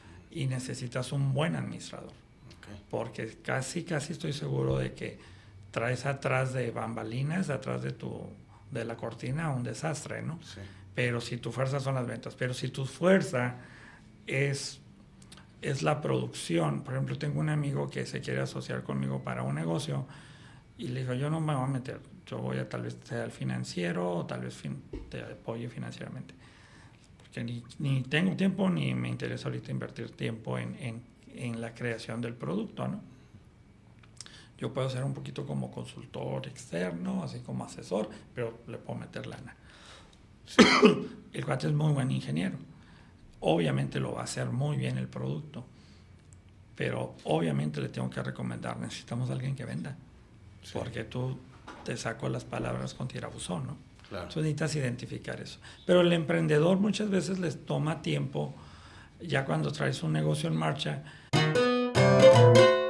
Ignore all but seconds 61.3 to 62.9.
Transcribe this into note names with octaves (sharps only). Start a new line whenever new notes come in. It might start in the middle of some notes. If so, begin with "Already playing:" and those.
D#3 F#4
B3
F#2 C3 G3
D4 C5
D2 A#2 B4
F#4 C5